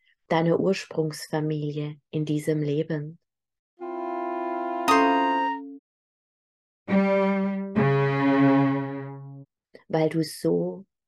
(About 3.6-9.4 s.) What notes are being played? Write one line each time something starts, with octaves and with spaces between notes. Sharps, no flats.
C4 E4 F4
C#4 A4 C5 F5 A#5 D#6
G3
C#3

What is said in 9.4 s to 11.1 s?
weil du so